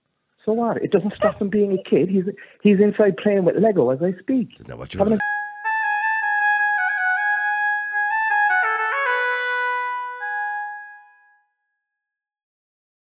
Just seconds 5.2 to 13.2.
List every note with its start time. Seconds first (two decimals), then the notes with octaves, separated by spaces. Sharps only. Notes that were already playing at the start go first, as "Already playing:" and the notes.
Already playing: G#5
5.65 A5
5.83 G#5
6.02 A5
6.22 G#5
6.41 G#5
6.59 G#5
6.78 F#5
6.89 G#5
6.98 F#5
7.17 G#5
7.36 G#5
7.93 G#5
8.11 A5
8.30 G#5
8.50 F#5
8.64 A4
8.78 A4
8.92 C#5
9.06 B4
10.21 G#5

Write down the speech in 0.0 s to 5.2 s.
So what? It doesn't stop him being a kid. He's he's inside playing with Lego as I speak, Don't know what you were having a